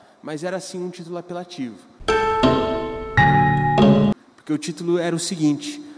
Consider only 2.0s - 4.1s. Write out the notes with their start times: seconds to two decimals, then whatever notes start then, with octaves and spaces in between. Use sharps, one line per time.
2.08 A4 G5 A5
2.43 E2 C3 C4
3.17 A#2 D3 F#3 G#5 A#6
3.78 D2 C#3 G#3